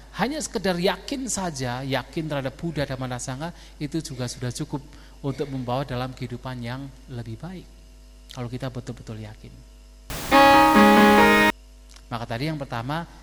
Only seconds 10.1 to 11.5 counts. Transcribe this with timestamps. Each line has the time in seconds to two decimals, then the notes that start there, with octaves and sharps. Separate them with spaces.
10.32 C#4 D#4
10.53 D#4
10.75 G#3 C#4
10.97 G#3
11.18 D#4 A#4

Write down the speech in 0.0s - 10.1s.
hanya sekedar yakin saja, yakin terhadap Buddha dan Sangha itu juga sudah cukup untuk membawa dalam kehidupan yang lebih baik. Kalau kita betul-betul yakin.